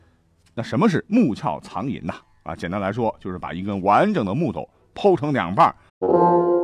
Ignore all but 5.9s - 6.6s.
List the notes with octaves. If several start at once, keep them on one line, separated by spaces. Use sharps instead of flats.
F#2
E2
F3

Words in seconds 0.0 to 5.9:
那什么是木鞘藏银呢？啊简单来说，就是把一根完整的木头剖成两半，